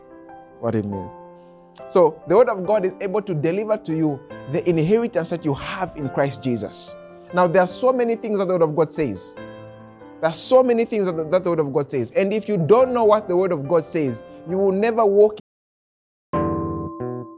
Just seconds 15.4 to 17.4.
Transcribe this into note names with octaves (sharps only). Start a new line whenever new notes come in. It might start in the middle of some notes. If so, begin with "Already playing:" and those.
E2 G2 D3 E4 D5 C6
B2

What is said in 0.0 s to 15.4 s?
what it means. So the word of God is able to deliver to you the inheritance that you have in Christ Jesus. Now, there are so many things that the Word of God says. There are so many things that the, that the Word of God says. And if you don't know what the Word of God says, you will never walk